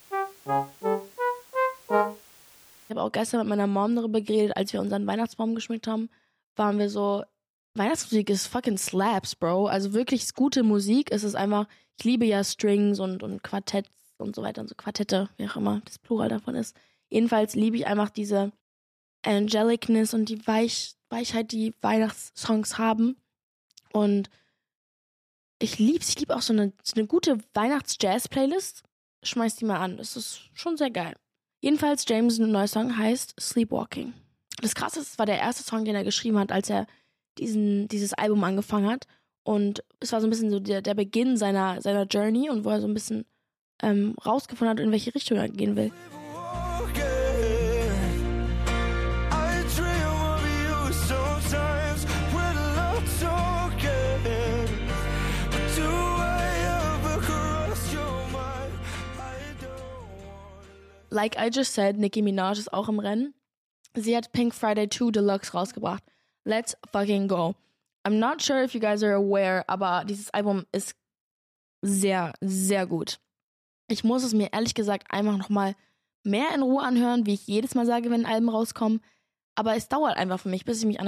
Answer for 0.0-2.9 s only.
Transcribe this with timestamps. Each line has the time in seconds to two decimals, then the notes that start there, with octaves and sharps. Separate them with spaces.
0.12 G4
0.47 C#3 G#4
0.83 G3 A4
1.19 B4
1.55 C5
1.90 G#3 A#4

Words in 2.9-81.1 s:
habe auch gestern mit meiner Mom darüber geredet, als wir unseren Weihnachtsbaum geschmückt haben, waren wir so, Weihnachtsmusik ist fucking slaps, Bro. Also wirklich gute Musik. Es ist einfach, ich liebe ja Strings und, und Quartetts und so weiter und so Quartette, wie auch immer das Plural davon ist. Jedenfalls liebe ich einfach diese Angelicness und die Weich, Weichheit, die Weihnachtssongs haben. Und ich lieb's. Ich liebe auch so eine, so eine gute Weihnachts-Jazz-Playlist. Schmeiß die mal an. Das ist schon sehr geil. Jedenfalls, James' neuer Song heißt Sleepwalking. Das krasse ist, es war der erste Song, den er geschrieben hat, als er diesen, dieses Album angefangen hat. Und es war so ein bisschen so der, der Beginn seiner, seiner Journey und wo er so ein bisschen ähm, rausgefunden hat, in welche Richtung er gehen will. Like I just said, Nicki Minaj ist auch im Rennen. Sie hat Pink Friday 2 Deluxe rausgebracht. Let's fucking go. I'm not sure if you guys are aware, aber dieses Album ist sehr, sehr gut. Ich muss es mir ehrlich gesagt einfach nochmal mehr in Ruhe anhören, wie ich jedes Mal sage, wenn Alben rauskommen. Aber es dauert einfach für mich, bis ich mich an